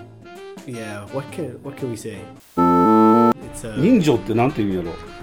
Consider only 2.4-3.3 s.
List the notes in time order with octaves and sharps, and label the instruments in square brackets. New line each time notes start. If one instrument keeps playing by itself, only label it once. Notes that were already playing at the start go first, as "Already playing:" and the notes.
[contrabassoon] F2 [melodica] A4
[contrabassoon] A2
A#2